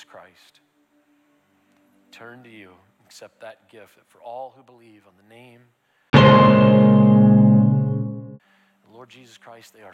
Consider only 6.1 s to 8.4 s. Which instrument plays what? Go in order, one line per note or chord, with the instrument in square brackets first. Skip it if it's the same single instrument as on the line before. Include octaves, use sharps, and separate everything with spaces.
[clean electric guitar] A#2 C#3 G#3 A4 C5 C6